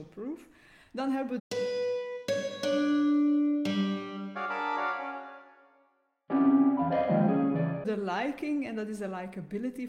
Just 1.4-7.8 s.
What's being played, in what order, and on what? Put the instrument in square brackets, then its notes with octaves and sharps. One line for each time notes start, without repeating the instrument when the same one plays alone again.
[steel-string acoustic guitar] B4
C#5
D4
G3
[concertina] F#4 G#4 C#5 D5 F5
D4 G#4 A#4 A5 B5 D6
F#4 C#5 D5 F5
C#4
[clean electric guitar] C4 C#4 E4 F#4 G4 D5
E2 F5 B5
C5 D5 D#5 F5
D#3 F3 G#3 A#3 F4 G4
C#4 G#4
C#2 E3 D5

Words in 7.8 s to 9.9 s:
we de liking, en dat is de likability